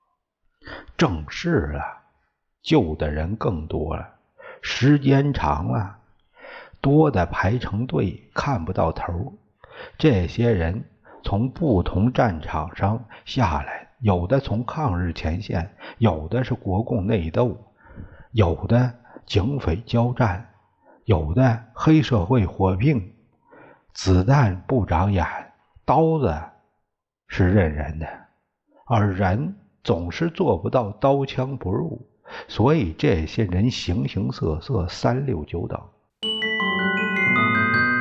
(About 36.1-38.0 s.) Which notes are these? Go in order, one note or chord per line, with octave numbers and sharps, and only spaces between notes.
A3 F#7
A3 B6
G3 C6
F#3
G3 F#6
A3 D#7
G3
F#3 C7
B2
A2 D#6
A2 G6
B2 G6